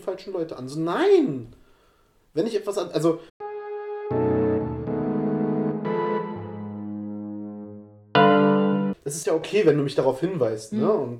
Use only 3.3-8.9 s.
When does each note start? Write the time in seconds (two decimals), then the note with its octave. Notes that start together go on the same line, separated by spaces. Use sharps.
3.40 G#4
4.11 F#2 B2 A3 C#4 D#4 A4
4.61 D#2
4.87 D#3 G#3 A3 B3
5.85 F3 G#3 A4 B4 B5
6.36 G#2
8.15 D3 G3 B4 F5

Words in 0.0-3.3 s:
falschen Leute an. So, nein! Wenn ich etwas, an, also,